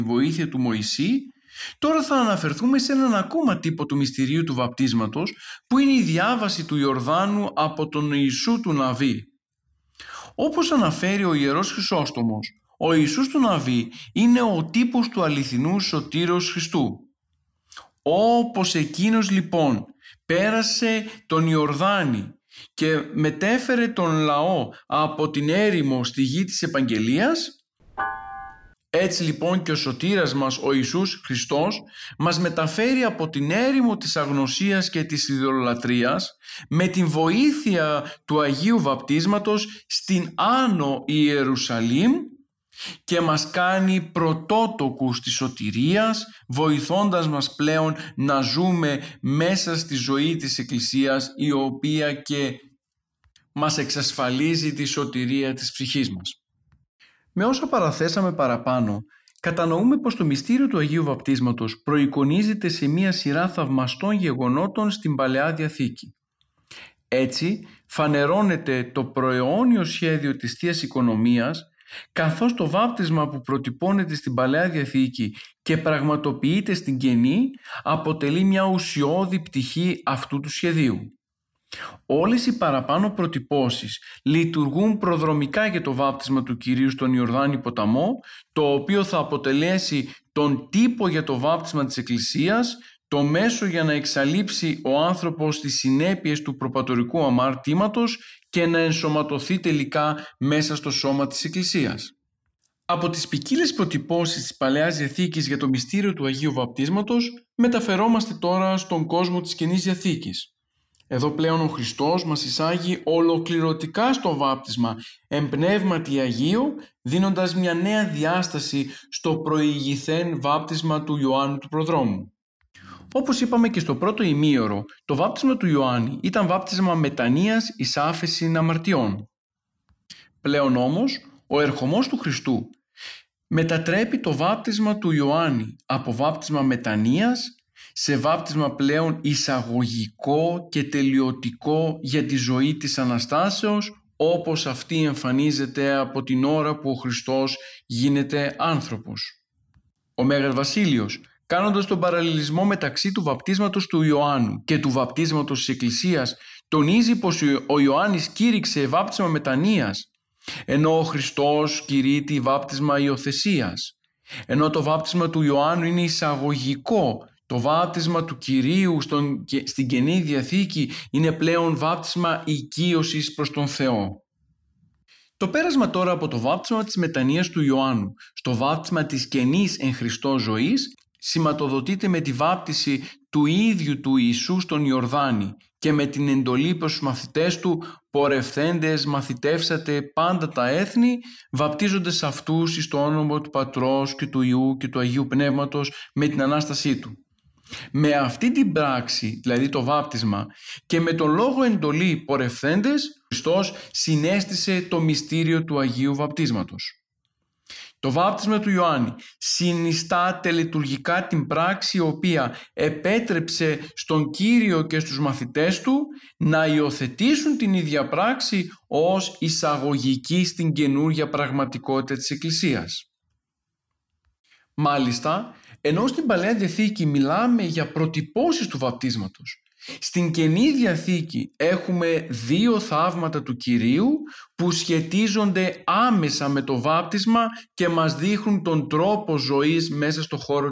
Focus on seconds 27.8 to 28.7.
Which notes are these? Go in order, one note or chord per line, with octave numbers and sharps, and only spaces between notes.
G5 A5 C6 D6 F#6 G#6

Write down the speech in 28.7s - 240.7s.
έτσι λοιπόν και ο σωτήρας μας ο Ιησούς Χριστός μας μεταφέρει από την έρημο της αγνωσίας και της ιδεολατρίας με την βοήθεια του Αγίου Βαπτίσματος στην Άνω Ιερουσαλήμ και μας κάνει πρωτότοκους της σωτηρίας βοηθώντας μας πλέον να ζούμε μέσα στη ζωή της Εκκλησίας η οποία και μας εξασφαλίζει τη σωτηρία της ψυχής μας. Με όσα παραθέσαμε παραπάνω, κατανοούμε πως το μυστήριο του Αγίου Βαπτίσματος προεικονίζεται σε μία σειρά θαυμαστών γεγονότων στην Παλαιά Διαθήκη. Έτσι, φανερώνεται το προαιώνιο σχέδιο της Θείας Οικονομίας, καθώς το βάπτισμα που προτυπώνεται στην Παλαιά Διαθήκη και πραγματοποιείται στην Καινή, αποτελεί μια ουσιώδη πτυχή αυτού του σχεδίου. Όλες οι παραπάνω προτυπώσεις λειτουργούν προδρομικά για το βάπτισμα του Κυρίου στον Ιορδάνη ποταμό, το οποίο θα αποτελέσει τον τύπο για το βάπτισμα της Εκκλησίας, το μέσο για να εξαλείψει ο άνθρωπος τις συνέπειες του προπατορικού αμάρτηματος και να ενσωματωθεί τελικά μέσα στο σώμα της Εκκλησίας. Από τις ποικίλες προτυπώσεις της Παλαιάς Διαθήκης για το μυστήριο του Αγίου Βαπτίσματος μεταφερόμαστε τώρα στον κόσμο της Καινής Διαθήκης. Εδώ πλέον ο Χριστός μας εισάγει ολοκληρωτικά στο βάπτισμα εμπνεύματι Αγίου δίνοντας μια νέα διάσταση στο προηγηθέν βάπτισμα του Ιωάννου του Προδρόμου. Όπως είπαμε και στο πρώτο ημίωρο, το βάπτισμα του Ιωάννη ήταν βάπτισμα μετανοίας εις άφεση αμαρτιών. Πλέον όμως, ο ερχομός του Χριστού μετατρέπει το βάπτισμα του Ιωάννη από βάπτισμα μετανοίας σε βάπτισμα πλέον εισαγωγικό και τελειωτικό για τη ζωή της Αναστάσεως όπως αυτή εμφανίζεται από την ώρα που ο Χριστός γίνεται άνθρωπος. Ο Μέγας Βασίλειος κάνοντας τον παραλληλισμό μεταξύ του βαπτίσματος του Ιωάννου και του βαπτίσματος της Εκκλησίας τονίζει πως ο Ιωάννης κήρυξε βάπτισμα μετανοίας ενώ ο Χριστός κηρύττει βάπτισμα υιοθεσίας ενώ το βάπτισμα του Ιωάννου είναι εισαγωγικό το βάπτισμα του Κυρίου στον, στην Καινή Διαθήκη είναι πλέον βάπτισμα οικείωσης προς τον Θεό. Το πέρασμα τώρα από το βάπτισμα της μετανοίας του Ιωάννου στο βάπτισμα της καινής εν Χριστώ ζωής σηματοδοτείται με τη βάπτιση του ίδιου του Ιησού στον Ιορδάνη και με την εντολή προς τους μαθητές του «Πορευθέντες μαθητεύσατε πάντα τα έθνη, βαπτίζοντες αυτούς στο όνομα του Πατρός και του Ιού και του Αγίου Πνεύματος με την Ανάστασή Του». Με αυτή την πράξη, δηλαδή το βάπτισμα και με τον λόγο εντολή πορευθέντες, ο Χριστός συνέστησε το μυστήριο του Αγίου Βαπτίσματος. Το βάπτισμα του Ιωάννη συνιστά τελετουργικά την πράξη η οποία επέτρεψε στον Κύριο και στους μαθητές του να υιοθετήσουν την ίδια πράξη ως εισαγωγική στην καινούργια πραγματικότητα της Εκκλησίας. Μάλιστα, ενώ στην Παλαιά Διαθήκη μιλάμε για προτυπώσεις του βαπτίσματος, Στην Καινή Διαθήκη έχουμε δύο θαύματα του Κυρίου που σχετίζονται άμεσα με το βάπτισμα και μας δείχνουν τον τρόπο ζωής μέσα στο χώρο